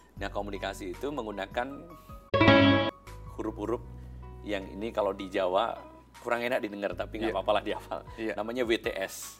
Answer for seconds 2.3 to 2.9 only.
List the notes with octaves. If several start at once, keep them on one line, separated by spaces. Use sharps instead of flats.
C#5
E4
C#4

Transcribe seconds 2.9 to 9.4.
huruf-huruf yang ini kalau di Jawa kurang enak didengar tapi nggak Iya. apa-apa lah dihafal. Iya. Namanya WTS.